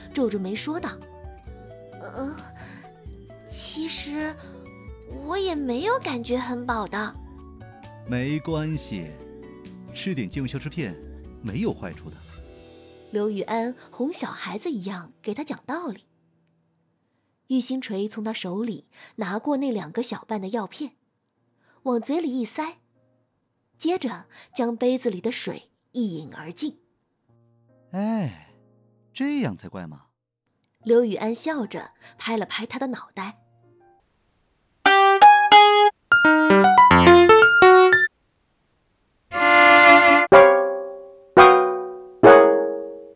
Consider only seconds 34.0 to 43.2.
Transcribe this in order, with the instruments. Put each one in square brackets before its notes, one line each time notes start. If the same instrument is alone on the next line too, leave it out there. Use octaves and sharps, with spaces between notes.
[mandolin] G4
G#5
G#4
[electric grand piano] F6
D#4
G3
F#5
B5
F2
F4
A4
F6
F#4
A6
[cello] D4 F4
[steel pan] G4 C5 C#5 F5 B5 D6
F#4 B4 F5 G5 C#6 D#6
E4 G#4 A#4 C#5 F#5